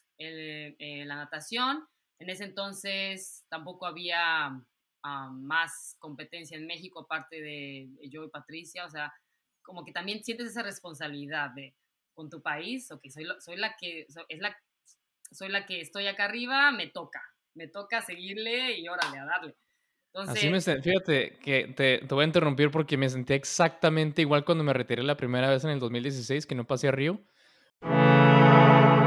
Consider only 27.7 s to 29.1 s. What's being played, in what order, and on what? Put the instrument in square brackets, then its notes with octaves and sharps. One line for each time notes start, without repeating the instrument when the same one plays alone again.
[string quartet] C#3 E3 A3